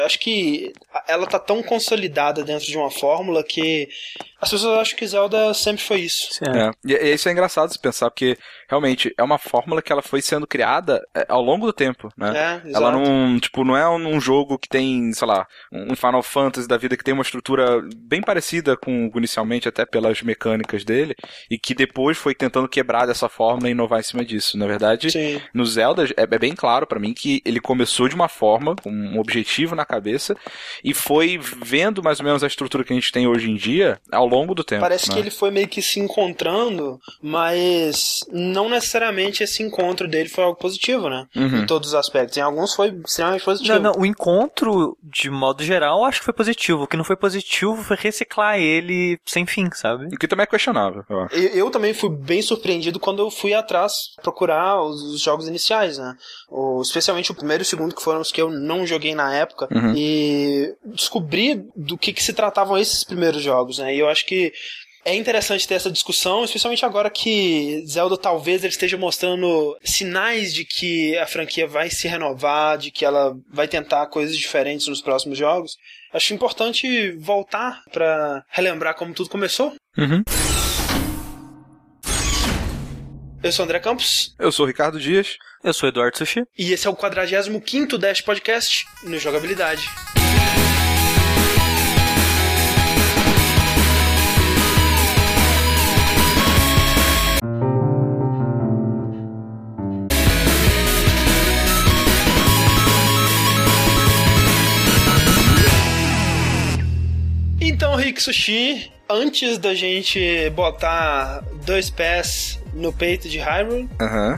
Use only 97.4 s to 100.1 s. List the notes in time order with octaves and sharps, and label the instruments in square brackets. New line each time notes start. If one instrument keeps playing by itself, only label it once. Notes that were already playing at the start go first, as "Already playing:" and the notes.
[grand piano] A#2
C3
C3
D3
D3
C3
A#2
A2
A2
G2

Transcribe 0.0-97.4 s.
Eu acho que ela tá tão consolidada dentro de uma fórmula que as pessoas acham que Zelda sempre foi isso. Sim, é. É. E, e isso é engraçado se pensar, porque realmente é uma fórmula que ela foi sendo criada é, ao longo do tempo, né? É, Ela não, tipo, não é um um jogo que tem, sei lá, um Final Fantasy da vida que tem uma estrutura bem parecida com o inicialmente, até pelas mecânicas dele, e que depois foi tentando quebrar dessa fórmula e inovar em cima disso. Na verdade, Sim. no Zelda é, é bem claro pra mim que ele começou de uma forma, com um objetivo na cabeça, e foi vendo mais ou menos a estrutura que a gente tem hoje em dia ao longo do tempo. Parece né? que ele foi meio que se encontrando, mas não necessariamente esse encontro dele foi algo positivo, né? Uhum. Em todos os aspectos. Em alguns foi extremamente positivo. Não, não, o encontro, de modo geral, acho que foi positivo. O que não foi positivo foi reciclar ele sem fim, sabe? O que também é questionável, eu acho. Eu, eu também fui bem surpreendido quando eu fui atrás procurar os, os jogos iniciais, né? O, especialmente o primeiro e o segundo, que foram os que eu não joguei na época. Uhum. E descobri do que, que se tratavam esses primeiros jogos, né? E eu acho que é interessante ter essa discussão, especialmente agora que Zelda talvez ele esteja mostrando sinais de que a franquia vai se renovar, de que ela vai tentar coisas diferentes nos próximos jogos. Acho importante voltar pra relembrar como tudo começou. Uhum. Eu sou o André Campos Eu sou o Ricardo Dias. Eu sou Eduardo Sushi. e esse é o 45º Dash Podcast no Jogabilidade.